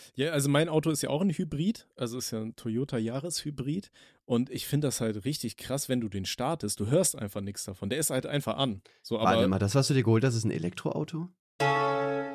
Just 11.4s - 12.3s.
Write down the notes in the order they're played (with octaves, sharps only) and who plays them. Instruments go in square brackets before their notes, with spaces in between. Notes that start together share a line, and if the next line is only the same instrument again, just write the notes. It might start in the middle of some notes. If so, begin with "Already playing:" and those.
[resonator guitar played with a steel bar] C#3 C#4 A4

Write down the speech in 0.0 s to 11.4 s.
Ja, also mein Auto ist ja auch ein Hybrid, also ist ja ein Toyota Yaris Hybrid und ich finde das halt richtig krass, wenn du den startest, du hörst einfach nichts davon. Der ist halt einfach an. So, aber Warte mal, das, was du dir geholt hast, ist ein Elektroauto?